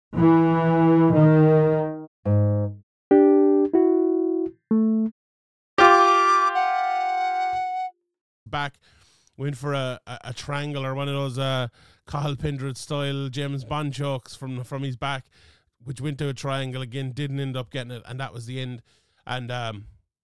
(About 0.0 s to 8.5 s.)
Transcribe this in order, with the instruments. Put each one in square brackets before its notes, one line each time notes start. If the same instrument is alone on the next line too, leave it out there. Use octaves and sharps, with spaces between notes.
[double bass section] E3
D#3
[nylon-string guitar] G#2
[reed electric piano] D4 G4
E4 F#4
A3
[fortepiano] F4 G4 [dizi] D6
[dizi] F#5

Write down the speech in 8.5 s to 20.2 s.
back went for a, a, a triangle or one of those uh, Cathal Pendred style James Bond from from his back, which went to a triangle again, didn't end up getting it, and that was the end. And um,